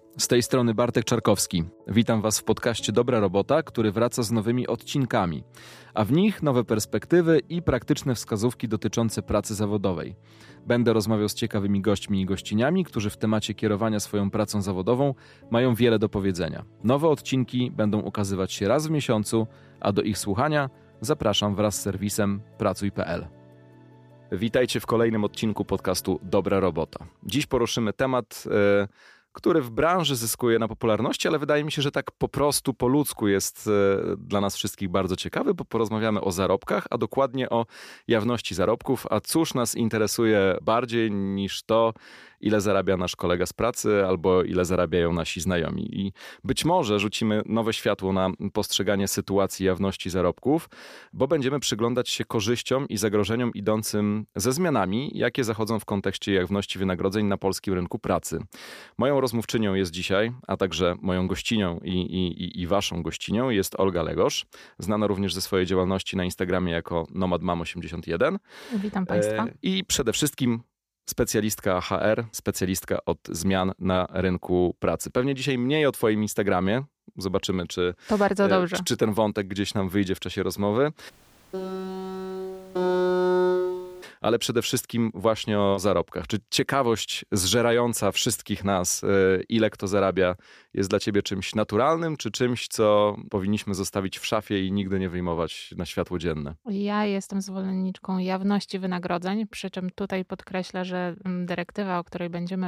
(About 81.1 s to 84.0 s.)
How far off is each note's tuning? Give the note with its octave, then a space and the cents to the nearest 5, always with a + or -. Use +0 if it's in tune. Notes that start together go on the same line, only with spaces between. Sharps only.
F#3 +30
F#3 -35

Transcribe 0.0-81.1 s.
Z tej strony Bartek Czarkowski. Witam Was w podcaście Dobra Robota, który wraca z nowymi odcinkami, a w nich nowe perspektywy i praktyczne wskazówki dotyczące pracy zawodowej. Będę rozmawiał z ciekawymi gośćmi i gościniami, którzy w temacie kierowania swoją pracą zawodową mają wiele do powiedzenia. Nowe odcinki będą ukazywać się raz w miesiącu, a do ich słuchania zapraszam wraz z serwisem pracuj.pl. Witajcie w kolejnym odcinku podcastu Dobra Robota. Dziś poruszymy temat. Yy, który w branży zyskuje na popularności, ale wydaje mi się, że tak po prostu po ludzku jest e, dla nas wszystkich bardzo ciekawy, bo porozmawiamy o zarobkach, a dokładnie o jawności zarobków. A cóż nas interesuje bardziej niż to, ile zarabia nasz kolega z pracy albo ile zarabiają nasi znajomi. I być może rzucimy nowe światło na postrzeganie sytuacji jawności zarobków, bo będziemy przyglądać się korzyściom i zagrożeniom idącym ze zmianami, jakie zachodzą w kontekście jawności wynagrodzeń na polskim rynku pracy. Moją rozmówczynią jest dzisiaj, a także moją gościnią i, i, i waszą gościnią jest Olga Legosz, znana również ze swojej działalności na Instagramie jako nomadmam81. Witam Państwa. E, I przede wszystkim specjalistka HR, specjalistka od zmian na rynku pracy. Pewnie dzisiaj mniej o Twoim Instagramie, Zobaczymy, czy, to bardzo e, dobrze. Czy, czy, ten wątek gdzieś nam wyjdzie w czasie rozmowy,